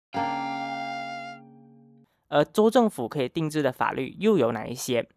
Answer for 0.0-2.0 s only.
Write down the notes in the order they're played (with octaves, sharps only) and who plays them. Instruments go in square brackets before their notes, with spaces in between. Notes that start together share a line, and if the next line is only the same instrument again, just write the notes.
[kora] C#3 A#3 D4 [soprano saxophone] F5 [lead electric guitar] G5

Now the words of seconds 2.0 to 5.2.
而州政府可以定制的法律又有哪一些？